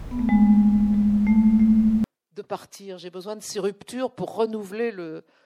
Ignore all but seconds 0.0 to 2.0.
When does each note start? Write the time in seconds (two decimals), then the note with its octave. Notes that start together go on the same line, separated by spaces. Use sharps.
0.11 B3
0.19 A3
0.29 G#3
0.94 G#3
1.27 A3
1.60 A3